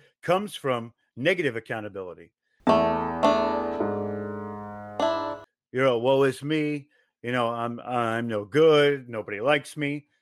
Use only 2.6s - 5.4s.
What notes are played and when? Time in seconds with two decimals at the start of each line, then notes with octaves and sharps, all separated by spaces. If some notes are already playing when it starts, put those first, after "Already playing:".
2.67 E2 A3 A5
3.23 A3 D4
3.80 G#2
5.00 D4 E4